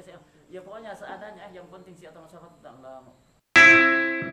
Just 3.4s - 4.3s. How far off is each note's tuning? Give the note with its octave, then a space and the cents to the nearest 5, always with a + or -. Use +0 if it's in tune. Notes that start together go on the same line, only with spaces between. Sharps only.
C4 +25 E4 +10